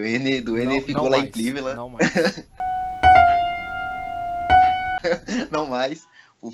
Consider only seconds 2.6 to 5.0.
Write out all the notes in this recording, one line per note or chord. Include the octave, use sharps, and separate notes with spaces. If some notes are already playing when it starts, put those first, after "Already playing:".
Already playing: F#5
F#5
F5
F#5